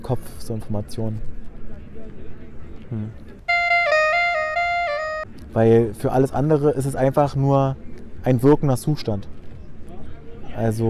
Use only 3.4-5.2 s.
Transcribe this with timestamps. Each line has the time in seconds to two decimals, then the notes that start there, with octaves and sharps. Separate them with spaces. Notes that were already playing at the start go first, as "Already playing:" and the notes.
3.49 F5
3.70 F5
3.87 D5
3.92 D#5
4.13 F5
4.35 D#5
4.56 F5
4.88 D5
4.98 D#5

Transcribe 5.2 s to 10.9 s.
Weil für alles andere ist es einfach nur ein wirkender Zustand. Also,